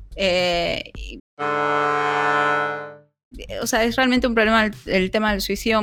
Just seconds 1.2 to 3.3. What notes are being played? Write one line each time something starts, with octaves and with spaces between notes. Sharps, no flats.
G#2 D3